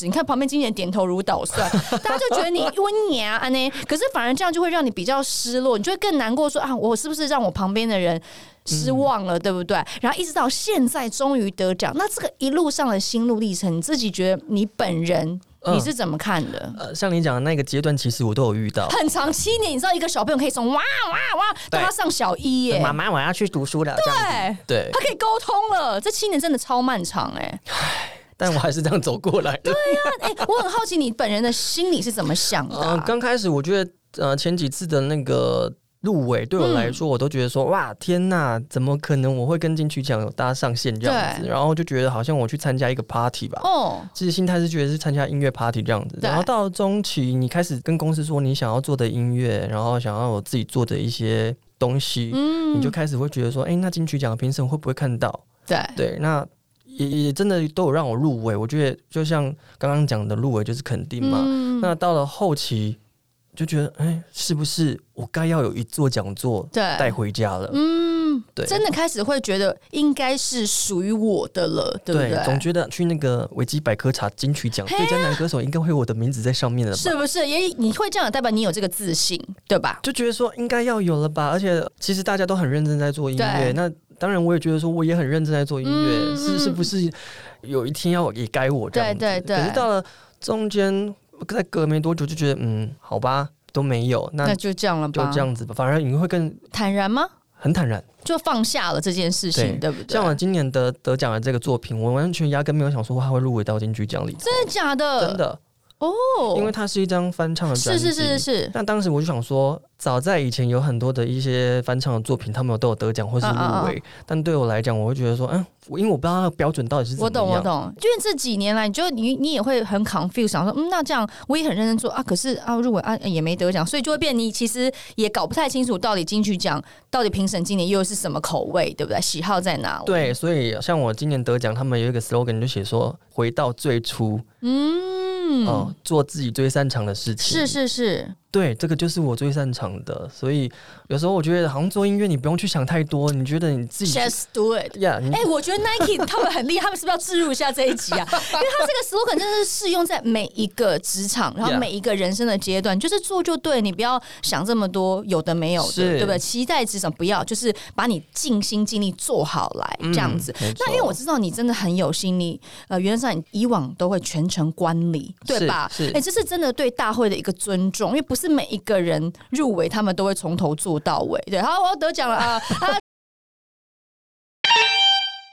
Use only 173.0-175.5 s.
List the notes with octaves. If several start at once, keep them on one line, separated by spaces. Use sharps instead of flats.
G5
A#5
A4
G5